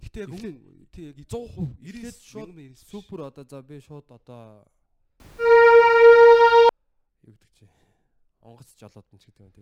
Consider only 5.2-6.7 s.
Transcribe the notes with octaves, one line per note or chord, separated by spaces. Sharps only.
A#4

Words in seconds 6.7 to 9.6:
юу гэдэг чи онгоц жолоод нь ч гэдэг юм те.